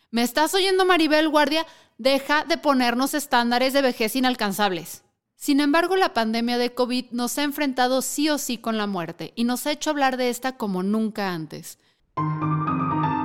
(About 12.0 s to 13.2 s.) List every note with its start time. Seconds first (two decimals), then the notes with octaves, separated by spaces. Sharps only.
12.17 D#3 C6
12.41 D#3 D6
12.66 F2 D#6
12.79 D6
12.91 D#3 A#5
13.03 A5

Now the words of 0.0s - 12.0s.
¿Me estás oyendo, Maribel Guardia? Deja de ponernos estándares de vejez inalcanzables. Sin embargo, la pandemia de COVID nos ha enfrentado sí o sí con la muerte y nos ha hecho hablar de esta como nunca antes.